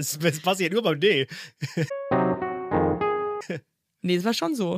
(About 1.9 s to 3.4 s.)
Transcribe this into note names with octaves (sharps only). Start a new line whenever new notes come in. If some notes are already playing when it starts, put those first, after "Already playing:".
Already playing: C#5
C3 F#3 C4 D#4
F#4
F2 D#3 G#3
G#4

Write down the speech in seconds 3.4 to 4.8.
Nee, es war schon so.